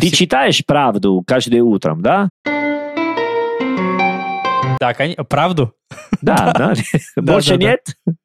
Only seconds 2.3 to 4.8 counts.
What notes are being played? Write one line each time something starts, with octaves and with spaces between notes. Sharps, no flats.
D4
E4
A#4
C4
F#3
G5
C5
C3